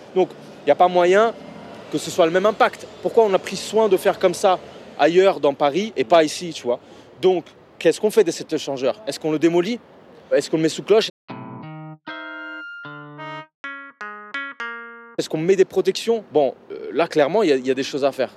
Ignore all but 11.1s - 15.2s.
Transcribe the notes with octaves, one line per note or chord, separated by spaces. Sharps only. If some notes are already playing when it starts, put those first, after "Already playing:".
B1 A2 C3
D#3
D#4 C5 E5 F6
D3
D#4
C#4
G#3
C#4
A#3